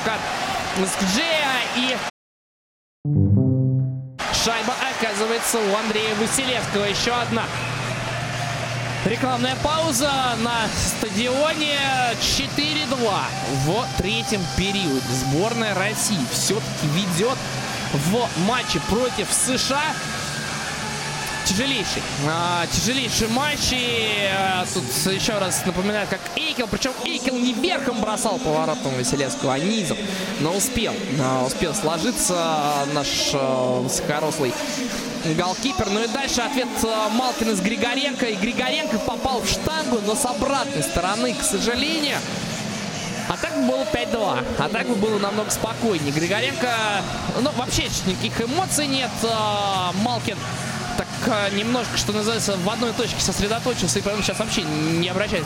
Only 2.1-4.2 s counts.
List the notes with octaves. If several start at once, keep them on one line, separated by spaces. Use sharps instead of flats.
D3
G2
G#2
C3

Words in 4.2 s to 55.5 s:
шайба оказывается у Андрея Василевского. Еще одна Рекламная пауза на стадионе 4-2 в третьем периоде. Сборная России все-таки ведет в матче против США тяжелейший. А, тяжелейший матч. И а, тут еще раз напоминаю, как Эйкел. Причем Эйкел не верхом бросал поворотом Василевского, а низом. Но успел. А, успел сложиться наш а, высокорослый голкипер. Ну и дальше ответ а, Малкина с Григоренко. И Григоренко попал в штангу, но с обратной стороны, к сожалению. А так бы было 5-2. А так бы было намного спокойнее. Григоренко, ну, вообще никаких эмоций нет. А, Малкин так а, немножко, что называется, в одной точке сосредоточился и поэтому сейчас вообще не обращает